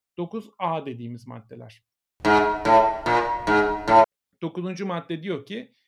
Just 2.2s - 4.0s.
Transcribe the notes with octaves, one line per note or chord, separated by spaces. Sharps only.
G#2
A2
A#2
G#2
A2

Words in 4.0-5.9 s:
9. madde diyor ki